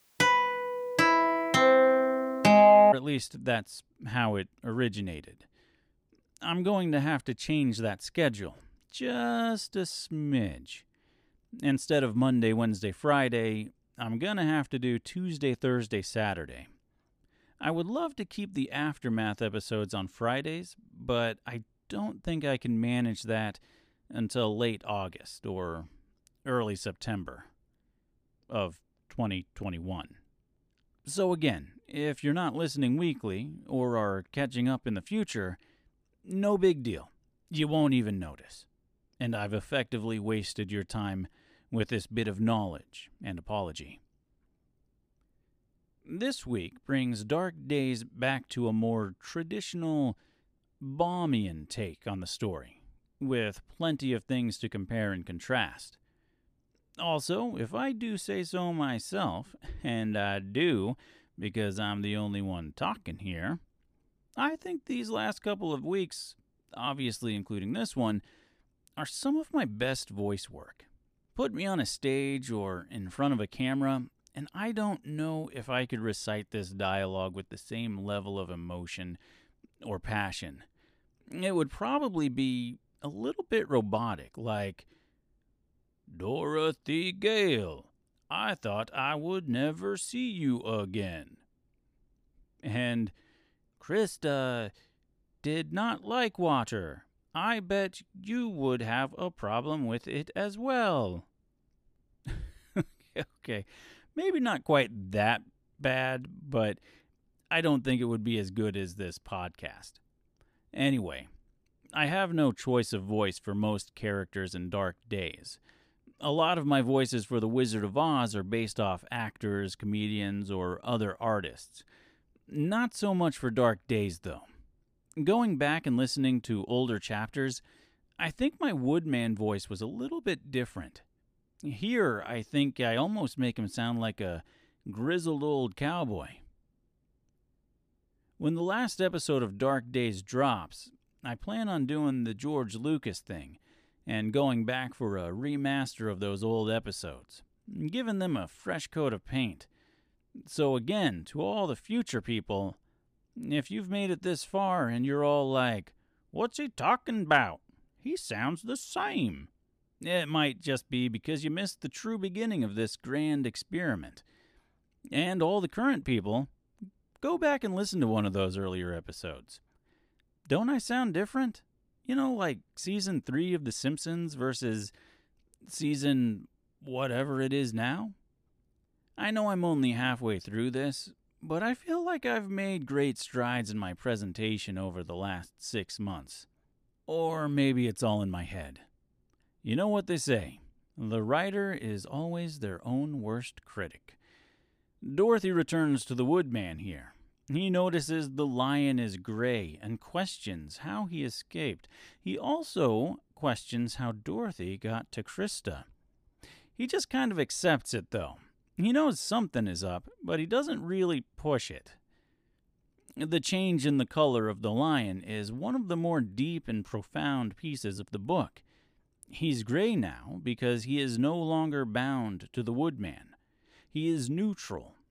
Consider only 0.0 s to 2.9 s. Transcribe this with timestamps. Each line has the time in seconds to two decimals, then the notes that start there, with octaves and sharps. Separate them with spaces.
0.20 B4
0.99 E4
1.54 C4
2.45 G#3